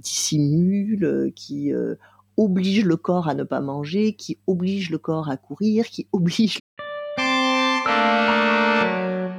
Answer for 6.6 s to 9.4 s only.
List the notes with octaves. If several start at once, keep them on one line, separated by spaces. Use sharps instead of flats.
D5
C4 A5 C6 D6
A3 A#3 D4 F5 E6
A#5 C#6 D#6
F#3